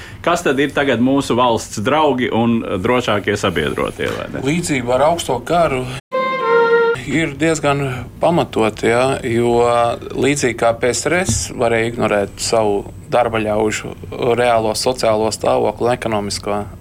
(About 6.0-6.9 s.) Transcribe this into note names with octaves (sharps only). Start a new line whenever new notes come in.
C5
A#4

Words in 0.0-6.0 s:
kas tad ir tagad mūsu valsts draugi un drošākie sabiedrotie. Līdzība ar augsto karu